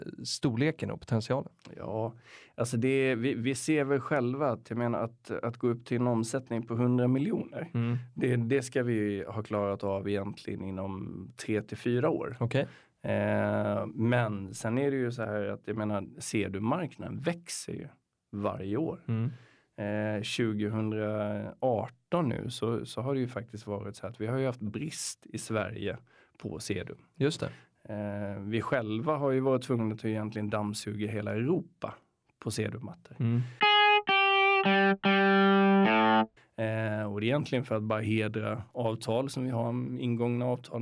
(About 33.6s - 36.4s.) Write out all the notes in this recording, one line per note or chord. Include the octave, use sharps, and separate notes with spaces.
G#4
G4
G3
G3
A2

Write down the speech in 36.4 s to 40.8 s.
Eh, och det är egentligen för att bara hedra avtal som vi har, ingångna avtal